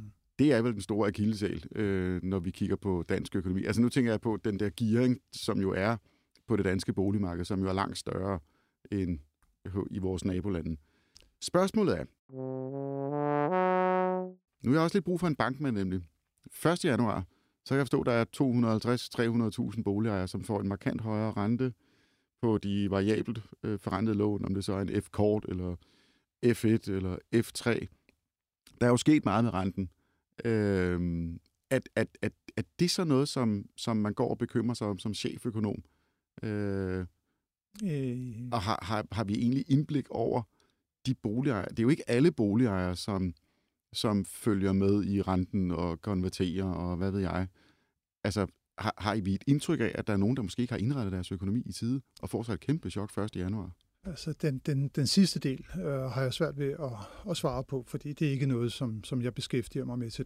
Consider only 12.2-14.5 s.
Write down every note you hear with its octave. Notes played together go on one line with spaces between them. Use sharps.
C3
C#3
D3
F#3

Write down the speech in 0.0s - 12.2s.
Mm. Det er vel den store akillesal, øh, når vi kigger på dansk økonomi. Altså nu tænker jeg på den der gearing, som jo er på det danske boligmarked, som jo er langt større end i vores nabolande. Spørgsmålet er,